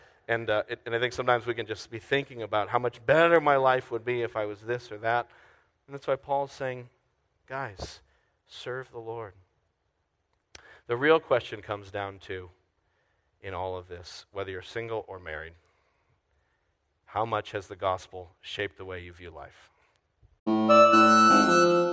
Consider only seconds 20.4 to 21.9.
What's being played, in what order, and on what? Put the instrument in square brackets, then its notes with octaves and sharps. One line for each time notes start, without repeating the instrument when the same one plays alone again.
[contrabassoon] A2
[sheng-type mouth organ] D5 E6
[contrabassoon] A2 [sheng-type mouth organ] E6 F#6
[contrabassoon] G#1
F3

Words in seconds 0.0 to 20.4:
And, uh, it, and I think sometimes we can just be thinking about how much better my life would be if I was this or that. And that's why Paul's saying, guys, serve the Lord. The real question comes down to, in all of this, whether you're single or married, how much has the gospel shaped the way you view life?